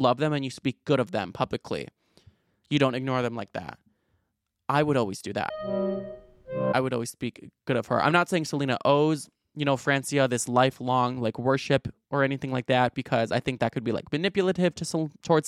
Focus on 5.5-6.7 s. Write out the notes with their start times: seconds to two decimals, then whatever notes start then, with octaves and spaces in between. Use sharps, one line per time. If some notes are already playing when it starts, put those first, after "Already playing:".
Already playing: D#5
5.60 B2 G3
6.48 C3 D#3 G3 C5